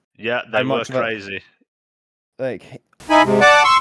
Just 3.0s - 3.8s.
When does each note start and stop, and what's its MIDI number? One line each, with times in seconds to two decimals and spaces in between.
3.10 3.22 63
3.10 3.22 64
3.10 3.22 80
3.10 3.22 83
3.23 3.40 44
3.23 3.40 48
3.41 3.63 74
3.41 3.63 78
3.41 3.63 81
3.41 3.63 86
3.64 3.77 84
3.64 3.77 85
3.64 3.77 88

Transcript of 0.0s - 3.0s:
Yeah, they were much of a- crazy. Like